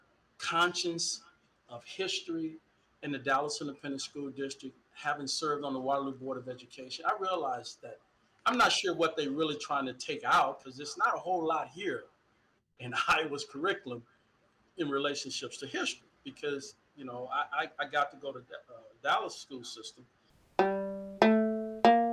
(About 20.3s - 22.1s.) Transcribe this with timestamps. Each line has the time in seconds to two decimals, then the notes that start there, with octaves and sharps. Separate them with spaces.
20.59 G3
21.22 A3
21.85 A#3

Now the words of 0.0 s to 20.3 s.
conscience of history in the Dallas Independent School District. Having served on the Waterloo Board of Education, I realized that I'm not sure what they're really trying to take out because there's not a whole lot here in Iowa's curriculum in relationships to history. Because you know, I, I, I got to go to uh, Dallas school system.